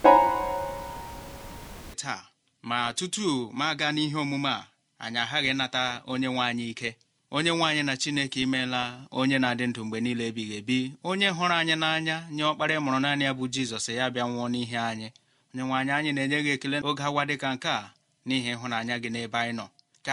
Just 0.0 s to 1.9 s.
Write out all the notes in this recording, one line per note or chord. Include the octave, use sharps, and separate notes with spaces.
C5 C#5 F#5 G#5 A#5 B5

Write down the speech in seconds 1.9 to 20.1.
taa. Ma tutu ma gaa n'ihe omume a anyị aghaghị ịnata onye nwe anyị ike. Onye nwe anyị na chineke imeela onye na-adị ndụ mgbe niile ebighị ebi. Onye hụrụ anyị n'anya nye ọkpara mụrụ naanị ya bụ jizọs ya bịa nwụọ n'ihe anyị. Onye nwe anyị anyị na-enye gị ekele oge awa dịka nke a n'ihi ịhụnanya gị n'ebe anyị nọ. Ka